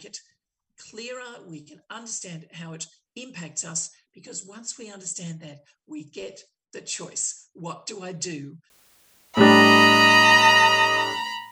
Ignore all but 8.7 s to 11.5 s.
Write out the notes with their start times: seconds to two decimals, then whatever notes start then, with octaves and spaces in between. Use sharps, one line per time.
9.37 A2 G3 D4 D#5 A#5 B5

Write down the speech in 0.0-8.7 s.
it clearer, we can understand how it impacts us because once we understand that, we get the choice. What do I do